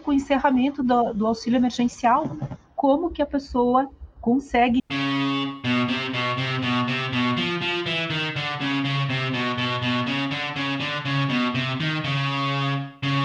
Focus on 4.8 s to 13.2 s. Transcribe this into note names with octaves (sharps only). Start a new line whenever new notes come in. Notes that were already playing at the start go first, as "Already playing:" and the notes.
C#3
B2
C3
B2
C3
B2
C3
B2
F3
F3
E3
D#3
D3
C#3
C#3
C3
B2
B2
B2
C#3
D3
C#3
D3
C#3
B2
C3
D#3
C#3
C#3